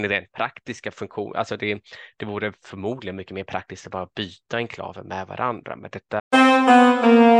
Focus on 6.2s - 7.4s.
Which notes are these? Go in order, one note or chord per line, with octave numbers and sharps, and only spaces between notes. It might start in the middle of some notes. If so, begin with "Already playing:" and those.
C4
B3
A#3